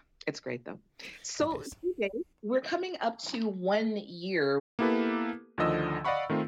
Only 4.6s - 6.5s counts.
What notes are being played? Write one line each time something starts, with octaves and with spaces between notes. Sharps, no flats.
A#3 B3 E4 G4 A4 B4
D2 D3 D#3 F3 D#5 E6
D5 D#5 F5 F#5 B5 C#6
D#3 A3 C4 F4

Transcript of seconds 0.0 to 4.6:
it's great though. So today we're coming up to one year.